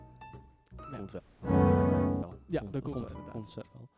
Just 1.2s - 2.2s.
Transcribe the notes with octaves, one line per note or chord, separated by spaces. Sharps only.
C#2 F#2 D#3 A3 B3 C#4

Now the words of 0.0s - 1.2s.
geworden.